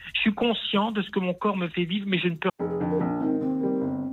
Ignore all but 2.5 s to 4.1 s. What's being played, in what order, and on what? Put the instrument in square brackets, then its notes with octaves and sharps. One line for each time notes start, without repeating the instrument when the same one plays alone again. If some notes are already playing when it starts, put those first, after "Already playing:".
[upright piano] F1 [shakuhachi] G#4
[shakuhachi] G#4
[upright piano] F2 D3
[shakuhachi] A#4
[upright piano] A#1 [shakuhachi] C4
[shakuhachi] D4
[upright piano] G#2 D#3 [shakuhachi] C4
[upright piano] D#2 [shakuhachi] C4
[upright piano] D#3 G3 A#3
G1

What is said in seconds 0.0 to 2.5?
je suis conscient de ce que mon corps me fait vivre, mais je ne peux